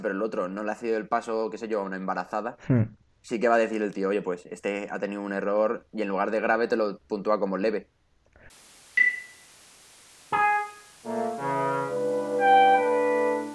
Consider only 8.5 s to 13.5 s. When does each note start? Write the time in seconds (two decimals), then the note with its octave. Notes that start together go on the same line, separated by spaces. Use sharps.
8.97 B6
10.32 G#4
11.05 A#2 A3 A#3
11.38 C#3 E3
11.88 C#2 D4 B4
12.41 G5
12.76 A2 D4 B4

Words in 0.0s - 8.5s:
pero el otro no le ha sido el paso, qué sé yo, a una embarazada. Hmm. Sí que va a decir el tío, oye, pues este ha tenido un error y en lugar de grave te lo puntúa como leve.